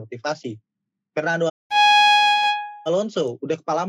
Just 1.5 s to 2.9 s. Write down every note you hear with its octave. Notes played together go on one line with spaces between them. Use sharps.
G#5